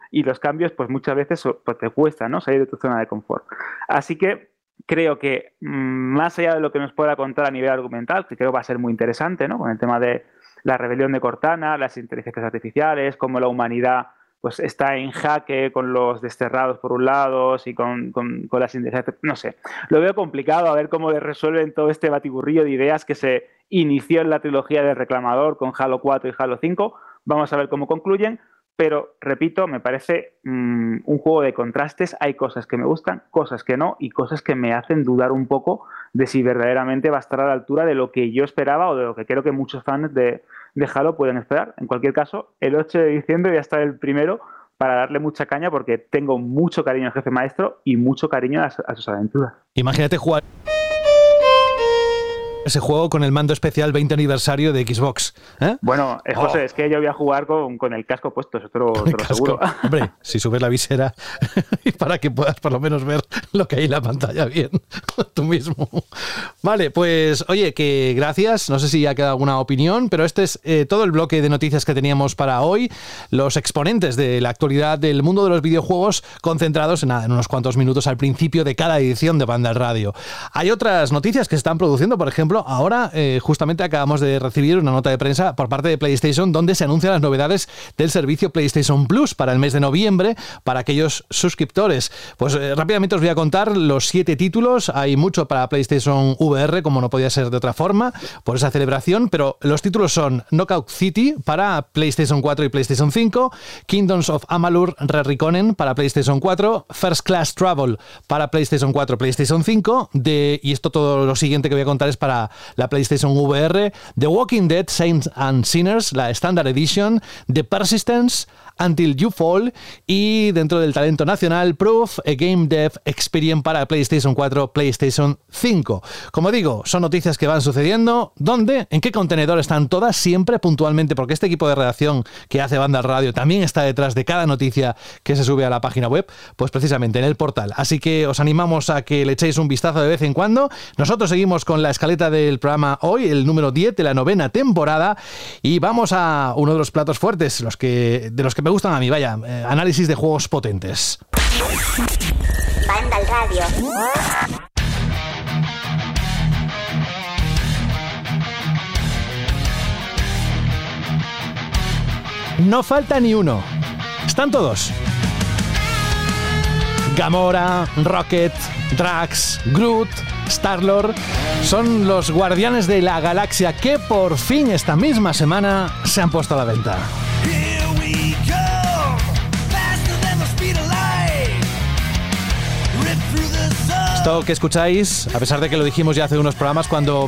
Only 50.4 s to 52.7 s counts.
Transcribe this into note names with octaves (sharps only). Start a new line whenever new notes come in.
D#5
D5
C5
A#4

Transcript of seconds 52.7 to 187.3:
ese juego con el mando especial 20 aniversario de Xbox. ¿eh? Bueno, eh, José, oh. es que yo voy a jugar con, el casco puesto, eso te lo, seguro. Hombre, si subes la visera para que puedas por lo menos ver lo que hay en la pantalla bien, tú mismo. Vale, pues oye, que gracias. No sé si ya queda alguna opinión, pero este es eh, todo el bloque de noticias que teníamos para hoy. Los exponentes de la actualidad del mundo de los videojuegos concentrados en, unos cuantos minutos al principio de cada edición de Banda Radio. Hay otras noticias que se están produciendo, por ejemplo, ahora eh, justamente acabamos de recibir una nota de prensa por parte de PlayStation donde se anuncian las novedades del servicio PlayStation Plus para el mes de noviembre para aquellos suscriptores. Pues eh, rápidamente os voy a contar los siete títulos. Hay mucho para PlayStation VR, como no podía ser de otra forma, por esa celebración, pero los títulos son Knockout City para PlayStation 4 y PlayStation 5, Kingdoms of Amalur Re-Reconen para PlayStation 4, First Class Travel para PlayStation 4, PlayStation 5, de, y esto todo lo siguiente que voy a contar es para la PlayStation VR, The Walking Dead Saints and Sinners, la Standard Edition, The Persistence, Until You Fall y dentro del talento nacional Proof, a Game Dev Experience para PlayStation 4, PlayStation 5. Como digo, son noticias que van sucediendo. ¿Dónde? ¿En qué contenedor están todas? Siempre puntualmente, porque este equipo de redacción que hace Banda Radio también está detrás de cada noticia que se sube a la página web, pues precisamente en el portal. Así que os animamos a que le echéis un vistazo de vez en cuando. Nosotros seguimos con la escaleta del programa hoy, el número 10 de la novena temporada, y vamos a uno de los platos fuertes, los que, de los que me gustan a mí, vaya, eh, análisis de juegos potentes. Banda al radio. No falta ni uno. Están todos. Gamora, Rocket, Drax, Groot, Star-Lord son los guardianes de la galaxia que por fin esta misma semana se han puesto a la venta. Esto que escucháis, a pesar de que lo dijimos ya hace unos programas cuando